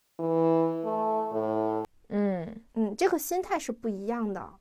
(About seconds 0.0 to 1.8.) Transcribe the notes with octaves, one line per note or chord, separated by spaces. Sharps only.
E3
A3
A2